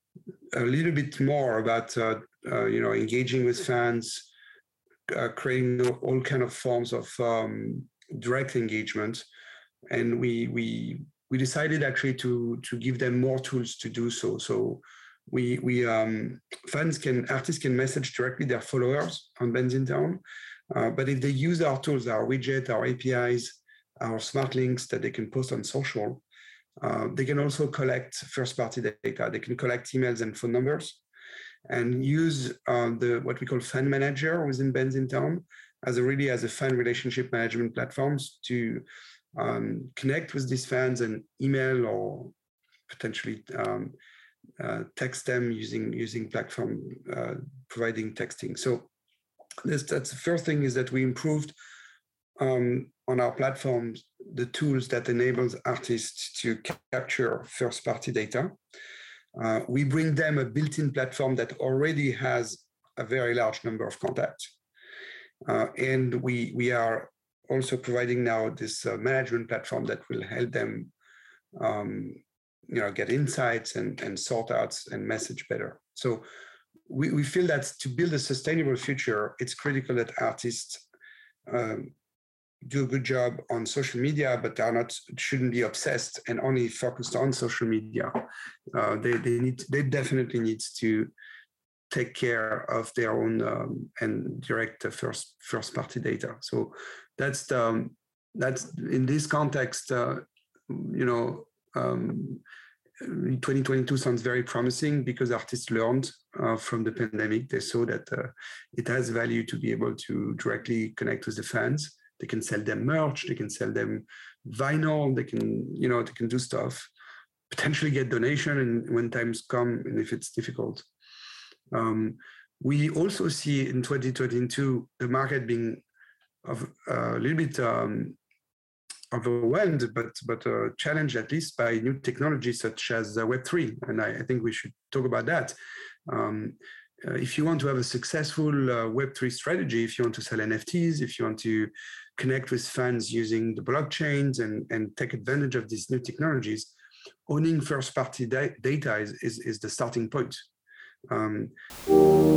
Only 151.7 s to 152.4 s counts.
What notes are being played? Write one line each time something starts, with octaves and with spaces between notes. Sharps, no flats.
D#2 D#3 F#3 G4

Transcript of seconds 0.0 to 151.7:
a little bit more about uh, uh, you know engaging with fans, uh, creating all kind of forms of um, direct engagement, and we we we decided actually to to give them more tools to do so. So we we um, fans can artists can message directly their followers on Bandsintown, uh, but if they use our tools, our widget, our APIs, our smart links that they can post on social, uh, they can also collect first party data. They can collect emails and phone numbers and use uh, the what we call fan manager within Bandsintown as a really as a fan relationship management platforms to um, connect with these fans and email or potentially um, uh, text them using using platform uh, providing texting. So this, that's the first thing is that we improved um, on our platforms the tools that enables artists to capture first party data. Uh, we bring them a built-in platform that already has a very large number of contacts. Uh, and we, we are also providing now this uh, management platform that will help them um, you know, get insights and, and sort out and message better. So we, we feel that to build a sustainable future, it's critical that artists um, do a good job on social media, but they are not shouldn't be obsessed and only focused on social media. Uh, they they need they definitely need to take care of their own um, and direct first first party data. So that's the um, that's in this context. Uh, you know. Um, 2022 sounds very promising because artists learned uh, from the pandemic. They saw that uh, it has value to be able to directly connect with the fans they can sell them merch they can sell them vinyl they can you know they can do stuff. Potentially get donation and when times come and if it's difficult. Um, we also see in 2022 the market being of uh, a little bit um, overwhelmed, but but uh, challenged at least by new technologies such as uh, Web three, and I, I, think we should talk about that. Um, uh, if you want to have a successful uh, Web3 strategy, if you want to sell NFTs, if you want to connect with fans using the blockchains and, and take advantage of these new technologies, owning first party da- data is, is, is, the starting point. Um,